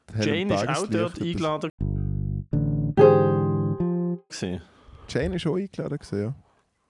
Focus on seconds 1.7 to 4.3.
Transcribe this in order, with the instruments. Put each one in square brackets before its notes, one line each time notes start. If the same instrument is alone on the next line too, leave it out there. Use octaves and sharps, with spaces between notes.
[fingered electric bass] G1
A1 D3
[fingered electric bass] G#2 D3 E3 [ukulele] G4 G#4 C5
[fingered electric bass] F3